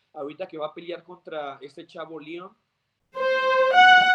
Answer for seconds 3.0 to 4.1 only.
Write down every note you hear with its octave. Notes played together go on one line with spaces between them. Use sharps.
C5
F#5